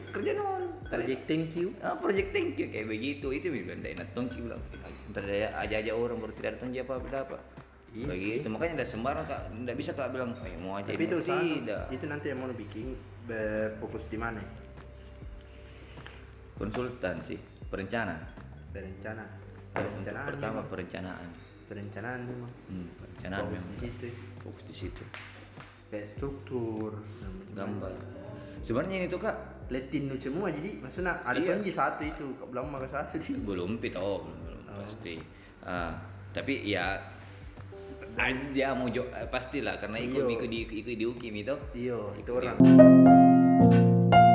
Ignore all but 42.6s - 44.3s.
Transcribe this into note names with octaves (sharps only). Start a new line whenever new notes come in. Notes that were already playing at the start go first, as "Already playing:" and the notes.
Already playing: C3 F3 C4
D#5
F5
A#2 F3 A#3
F5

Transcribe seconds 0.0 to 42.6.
Kerja nol. Project thank you. Ah, project thank you kayak begitu itu bilang tidak enak tongki bilang ntar dia aja aja orang baru tidak ada apa apa apa Iya begitu makanya tidak sembarang kak tidak bisa kak bilang oh, ya mau aja Tapi itu tidak itu nanti yang mau bikin berfokus di mana? konsultan sih perencana untuk Perencanaan. pertama memang. perencanaan Perencanaan memang. hmm, perencanaan Fokus memang di situ. fokus di situ Kayak struktur. gambar sebenarnya ini tuh kak Letin nu semua jadi maksudnya ada Iya. tonji satu itu belum makan satu belum pit oh belum, belum pasti Ah, tapi ya dia mau jo eh, pastilah karena ikut Iyo. ikut di ikut di UKIM itu Iya, itu orang.